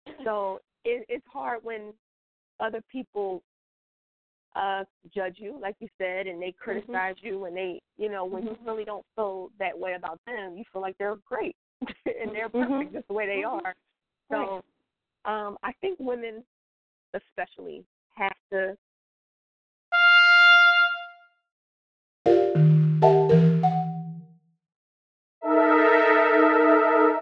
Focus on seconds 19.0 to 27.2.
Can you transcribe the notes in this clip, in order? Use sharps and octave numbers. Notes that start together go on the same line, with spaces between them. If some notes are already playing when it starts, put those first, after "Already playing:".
F5
F4 G4 A#4 D5 F5
D#3
G4 A#4 D#5 E5 F#5 A5
E3 A#4
F#5
D#4 A4 A#4 E5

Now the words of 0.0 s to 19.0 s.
so it, it's hard when other people uh judge you like you said and they criticize you and they you know when you Mhm. really don't feel that way about them you feel like they're great and they're Mhm. perfect just the way they Mhm. are so um i think women especially have to